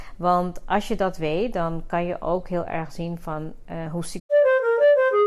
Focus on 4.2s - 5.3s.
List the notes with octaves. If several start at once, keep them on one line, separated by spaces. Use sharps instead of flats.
D5
C5
A#4
D5
C5
G#4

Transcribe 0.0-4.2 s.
Want als je dat weet, dan kan je ook heel erg zien van uh, hoe,